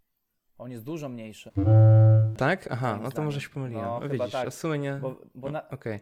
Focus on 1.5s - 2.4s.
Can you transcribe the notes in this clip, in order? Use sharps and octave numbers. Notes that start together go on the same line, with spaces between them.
G2
A2